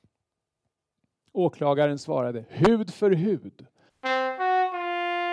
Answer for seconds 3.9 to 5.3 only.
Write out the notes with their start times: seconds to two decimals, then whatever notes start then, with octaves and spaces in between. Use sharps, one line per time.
4.04 C4
4.39 F#4
4.73 F4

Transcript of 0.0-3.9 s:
Åklagaren svarade, hud för hud.